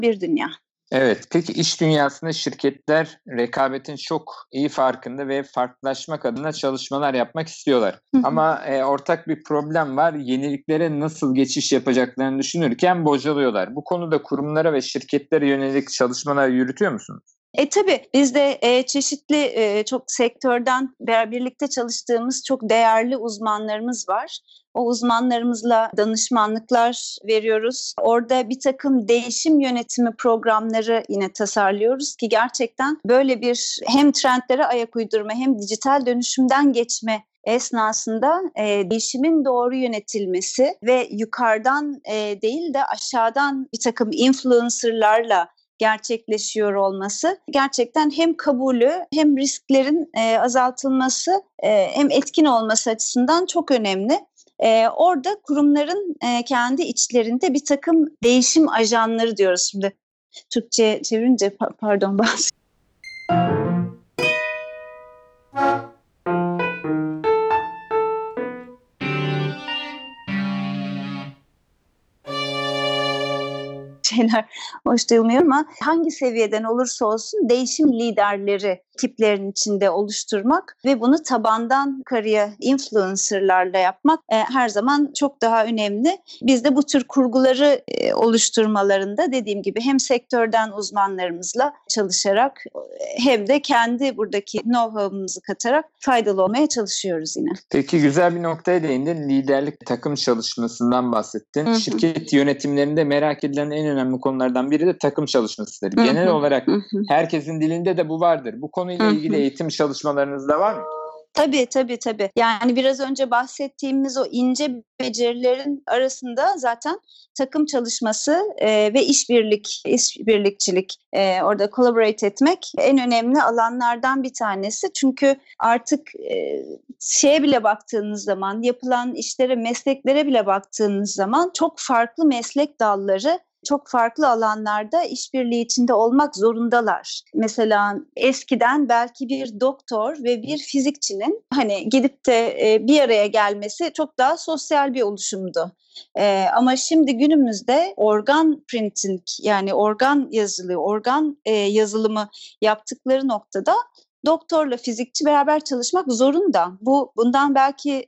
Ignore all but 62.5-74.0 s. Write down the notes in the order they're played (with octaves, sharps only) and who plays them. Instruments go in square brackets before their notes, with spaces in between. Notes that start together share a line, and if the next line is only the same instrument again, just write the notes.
[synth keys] C7
[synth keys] B2 F3 E4 [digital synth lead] F5
[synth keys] G#2 C#3 E3 [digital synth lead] A3
[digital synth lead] A#2 [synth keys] F3
[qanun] B4 D#5
[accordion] A#2 C#4
[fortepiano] F3
B4
D#3
A4
A5
A4
B3
[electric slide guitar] D3 F#3 G4 [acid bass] C4 [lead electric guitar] D4
[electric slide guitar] A#5
[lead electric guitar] C#3 [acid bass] G3
[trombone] C#3 [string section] D5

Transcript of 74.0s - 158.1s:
şeyler hoş duyulmuyor ama hangi seviyeden olursa olsun değişim liderleri tiplerin içinde oluşturmak ve bunu tabandan yukarıya influencerlarla yapmak e, her zaman çok daha önemli. Biz de bu tür kurguları e, oluşturmalarında dediğim gibi hem sektörden uzmanlarımızla çalışarak hem de kendi buradaki know-how'ımızı katarak faydalı olmaya çalışıyoruz yine. Peki güzel bir noktaya değindin. Liderlik takım çalışmasından bahsettin. Hı. Şirket yönetimlerinde merak edilen en önemli konulardan biri de takım çalışmasıdır. Genel olarak herkesin dilinde de bu vardır. Bu konuyla ilgili eğitim çalışmalarınız da var mı? Tabii tabii tabii. Yani biraz önce bahsettiğimiz o ince becerilerin arasında zaten takım çalışması e, ve işbirlik, işbirlikçilik e, orada collaborate etmek en önemli alanlardan bir tanesi. Çünkü artık e, şeye bile baktığınız zaman, yapılan işlere, mesleklere bile baktığınız zaman çok farklı meslek dalları çok farklı alanlarda işbirliği içinde olmak zorundalar. Mesela eskiden belki bir doktor ve bir fizikçinin hani gidip de e, bir araya gelmesi çok daha sosyal bir oluşumdu. Ee, ama şimdi günümüzde organ printing yani organ yazılı, organ e, yazılımı yaptıkları noktada doktorla fizikçi beraber çalışmak zorunda. Bu bundan belki